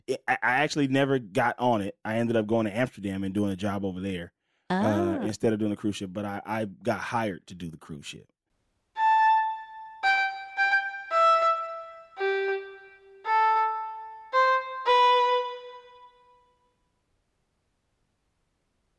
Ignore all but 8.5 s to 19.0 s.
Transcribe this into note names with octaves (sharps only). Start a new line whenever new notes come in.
A5
G5
G5
E5
G4
A4
C5
B4